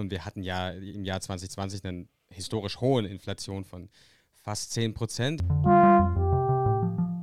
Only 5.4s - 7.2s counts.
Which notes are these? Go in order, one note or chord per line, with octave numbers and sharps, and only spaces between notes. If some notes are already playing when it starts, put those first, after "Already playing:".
Already playing: F2
D3
G3 F4
G3
F2
F2 G4
C3
C3
A2
F3
F3